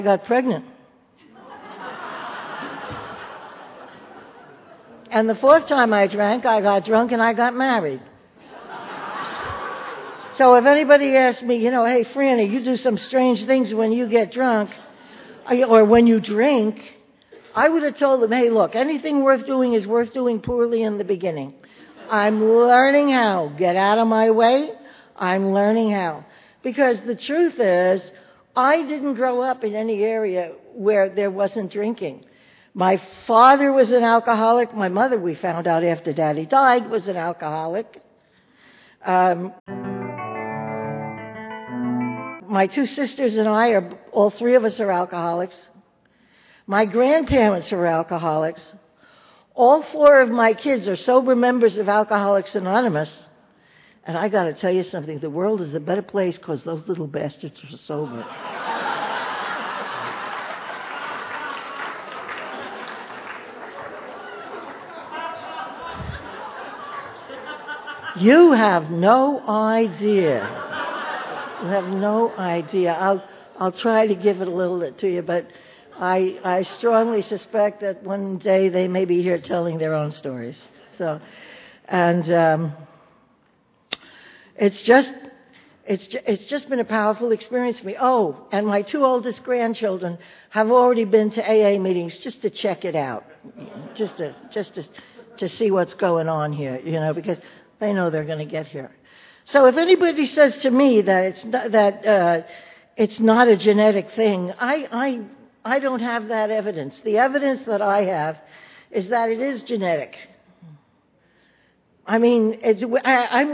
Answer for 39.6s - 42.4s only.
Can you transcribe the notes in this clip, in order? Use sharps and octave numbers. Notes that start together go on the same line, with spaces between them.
B2 G3
G3
D4
A2 F#4
D4
D3
D4
D3
D4
A3
A3
B4
B2 A3
A3
E4
C4